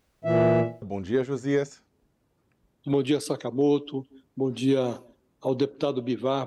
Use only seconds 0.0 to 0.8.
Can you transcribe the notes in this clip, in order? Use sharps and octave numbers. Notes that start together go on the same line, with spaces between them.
A#2 E3 E5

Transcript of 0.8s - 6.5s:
Bom dia, Josias. Bom dia, Sakamoto. Bom dia ao deputado Bivar.